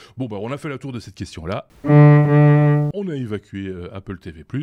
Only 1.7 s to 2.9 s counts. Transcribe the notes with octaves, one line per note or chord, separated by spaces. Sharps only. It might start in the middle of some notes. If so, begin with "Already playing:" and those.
D3
D3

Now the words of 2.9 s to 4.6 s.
On a évacué Apple TV+,